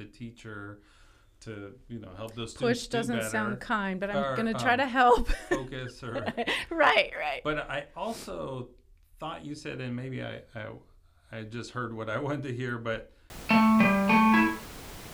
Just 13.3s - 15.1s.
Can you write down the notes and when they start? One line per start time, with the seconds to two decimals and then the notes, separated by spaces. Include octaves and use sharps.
13.50 A3
13.80 G3
14.09 A3
14.34 E4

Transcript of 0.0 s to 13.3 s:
teacher to you know help those students Push doesn't better, sound kind, but I'm Or, going to try um, to help. focus or. right. Right. But I also thought you said, and maybe I, I, I just heard what I wanted to hear, but